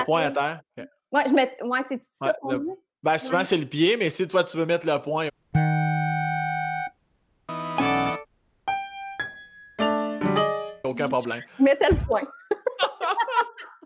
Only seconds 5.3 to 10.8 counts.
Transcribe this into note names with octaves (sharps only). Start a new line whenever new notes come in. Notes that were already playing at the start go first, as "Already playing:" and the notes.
D#3 F#5 G5
E3 B3 D#4
B1 C#4 A4 D5 F#5 G#5
G5
G#6
A3 D4 A6 F7
D3 F#3 G3
G#4 D5 D#5 F#7